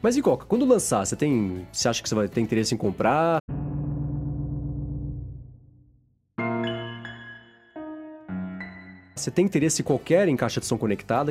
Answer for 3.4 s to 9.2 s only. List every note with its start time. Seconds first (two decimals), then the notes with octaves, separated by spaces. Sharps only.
3.49 F#1 B1 D3 C#4
6.38 A#2 A#3 E5 C6 C7
6.64 G#6 F#7
7.05 G#6
7.76 D#4
8.29 F#2
8.60 B6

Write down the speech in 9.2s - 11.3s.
Você tem interesse qualquer em caixa de som conectada?